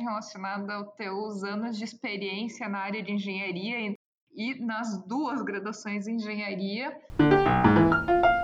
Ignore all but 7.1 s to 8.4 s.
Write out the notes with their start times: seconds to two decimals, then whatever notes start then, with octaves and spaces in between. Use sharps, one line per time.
7.19 D3
7.31 G4
7.46 B1
7.64 G#2
7.76 E3
7.92 F6
8.08 F4
8.23 F5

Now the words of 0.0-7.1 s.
relacionada aos teus anos de experiência na área de engenharia e nas duas graduações em engenharia.